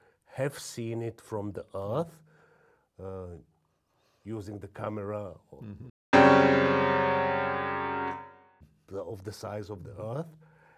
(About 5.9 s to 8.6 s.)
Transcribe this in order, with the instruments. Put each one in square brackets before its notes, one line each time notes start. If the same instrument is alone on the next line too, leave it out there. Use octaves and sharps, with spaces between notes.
[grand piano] F#2 C#3 G3 C4 C#4